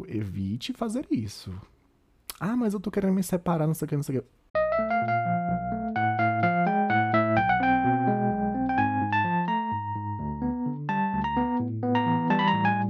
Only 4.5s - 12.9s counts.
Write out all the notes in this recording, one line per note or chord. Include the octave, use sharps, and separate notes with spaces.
B1 D#5
E5
A3
F5
A#2
F5
F3
B1
A3
A2 F#5
A2 F5
F3 F5
G#3 G5
A2 F#5
A2 E5
B1 G5
F#5
C4 G5
B2
G#3
B1
C4
G5
G#2 G#5
G#2
A5
F3
A3 A#5
G#2
G#2
D2
B3
D3
G3 A5
D2
A#5
B3
A2
B3
A#5
E3
G3 A5
B5
A#5
A2
G#5